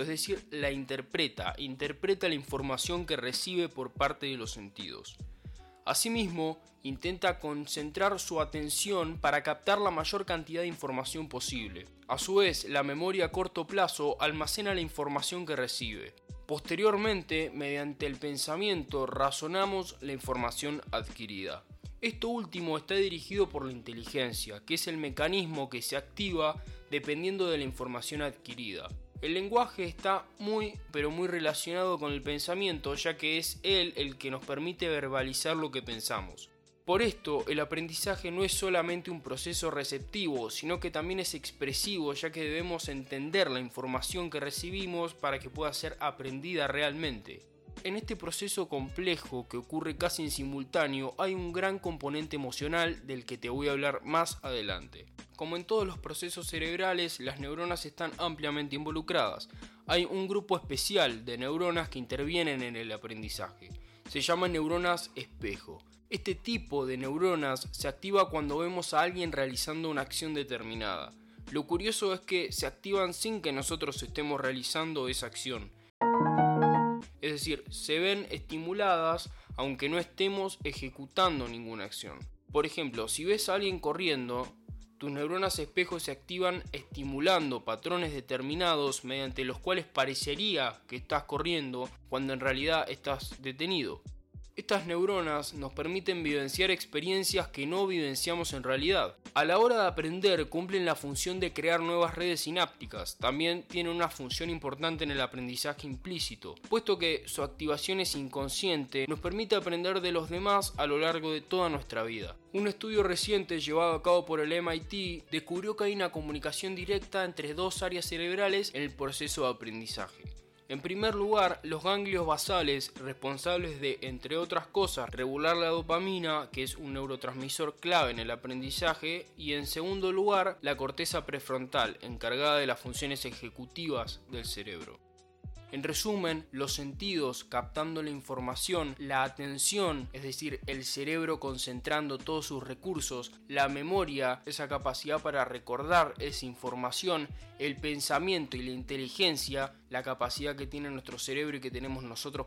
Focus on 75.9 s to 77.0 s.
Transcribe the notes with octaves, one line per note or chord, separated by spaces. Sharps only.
A#3 A#5
B5
D#3
G#5
D#3 F#5
A#3
G#5
A#3 A#5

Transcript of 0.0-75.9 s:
es decir, la interpreta, interpreta la información que recibe por parte de los sentidos. Asimismo, intenta concentrar su atención para captar la mayor cantidad de información posible. A su vez, la memoria a corto plazo almacena la información que recibe. Posteriormente, mediante el pensamiento, razonamos la información adquirida. Esto último está dirigido por la inteligencia, que es el mecanismo que se activa dependiendo de la información adquirida. El lenguaje está muy pero muy relacionado con el pensamiento ya que es él el que nos permite verbalizar lo que pensamos. Por esto, el aprendizaje no es solamente un proceso receptivo, sino que también es expresivo, ya que debemos entender la información que recibimos para que pueda ser aprendida realmente. En este proceso complejo que ocurre casi en simultáneo hay un gran componente emocional del que te voy a hablar más adelante. Como en todos los procesos cerebrales, las neuronas están ampliamente involucradas. Hay un grupo especial de neuronas que intervienen en el aprendizaje. Se llaman neuronas espejo. Este tipo de neuronas se activa cuando vemos a alguien realizando una acción determinada. Lo curioso es que se activan sin que nosotros estemos realizando esa acción.